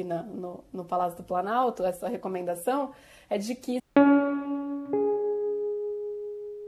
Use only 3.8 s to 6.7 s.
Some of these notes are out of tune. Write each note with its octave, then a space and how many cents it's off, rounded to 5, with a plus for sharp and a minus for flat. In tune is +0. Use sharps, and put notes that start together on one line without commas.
C#4 +35
G#4 +0